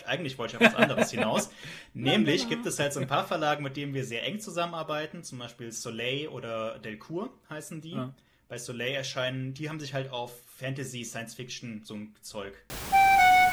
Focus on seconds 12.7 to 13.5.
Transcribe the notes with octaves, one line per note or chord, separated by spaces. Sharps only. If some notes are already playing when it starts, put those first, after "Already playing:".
G5
F#5